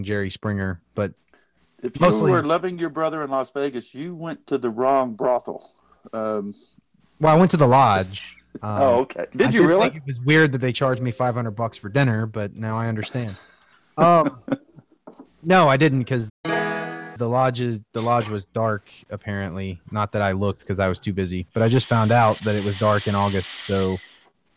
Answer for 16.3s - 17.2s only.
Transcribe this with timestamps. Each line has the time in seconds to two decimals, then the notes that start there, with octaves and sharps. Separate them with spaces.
16.45 E3
16.48 G#3
16.52 A#3
16.56 B3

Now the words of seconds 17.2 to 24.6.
the lodge is, the lodge was dark. Apparently, not that I looked because I was too busy, but I just found out that it was dark in August. So